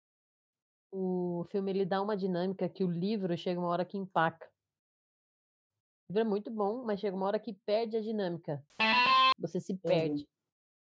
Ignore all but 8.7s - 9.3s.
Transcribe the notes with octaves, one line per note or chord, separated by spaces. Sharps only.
A3
B3
C4